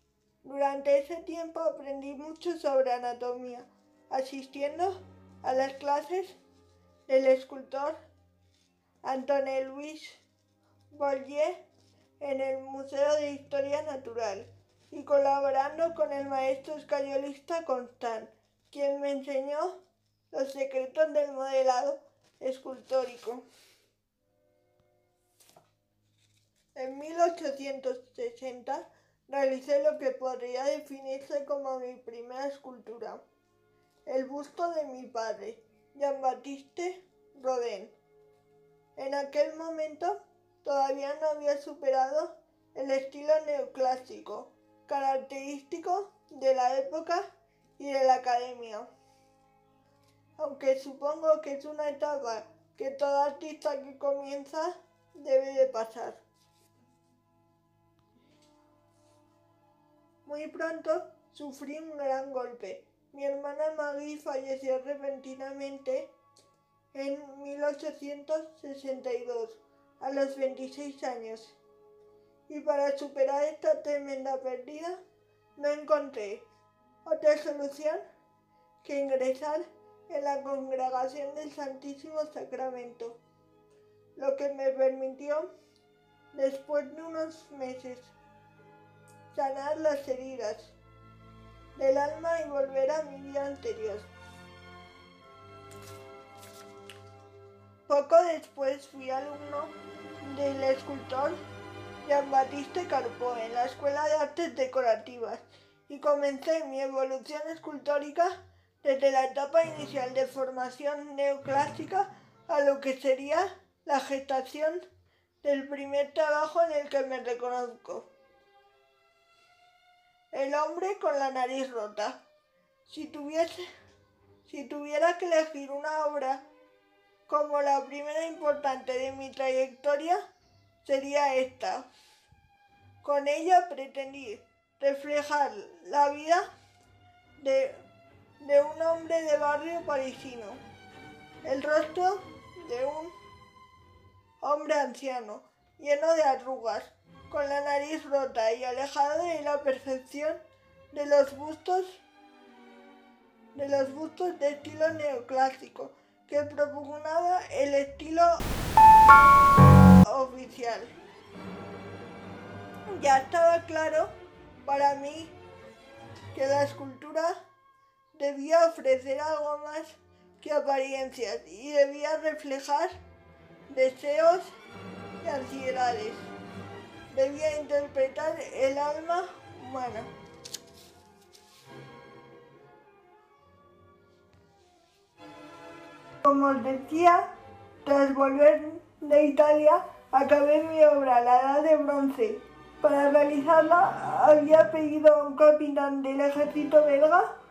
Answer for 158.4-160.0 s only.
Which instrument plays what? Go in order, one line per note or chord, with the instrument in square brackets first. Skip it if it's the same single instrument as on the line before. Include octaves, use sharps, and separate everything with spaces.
[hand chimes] A5
[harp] D5 [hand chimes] C#6 F6
[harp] F#1